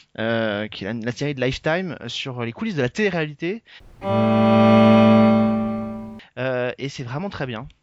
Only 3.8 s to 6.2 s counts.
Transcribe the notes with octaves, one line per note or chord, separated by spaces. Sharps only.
A2 G3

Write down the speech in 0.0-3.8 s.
euh, qui est la, série de Lifetime sur les coulisses de la télé-réalité,